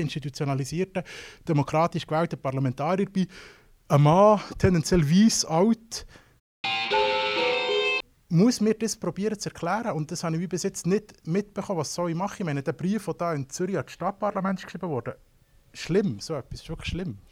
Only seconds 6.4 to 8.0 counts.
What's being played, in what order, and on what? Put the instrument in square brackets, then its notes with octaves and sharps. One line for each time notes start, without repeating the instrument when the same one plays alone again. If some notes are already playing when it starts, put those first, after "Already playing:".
[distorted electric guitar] A#3 F4 [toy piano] G5 D#6
[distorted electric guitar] C4 A4 [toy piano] G#4 C5 A5
[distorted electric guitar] G3 A#3 [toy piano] E4 B4 F#5
[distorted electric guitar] C5
[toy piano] G#4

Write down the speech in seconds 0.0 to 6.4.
institutionalisierter, demokratisch gewählter Parlamentarier bin, ein Mann, tendenziell weiss, alt,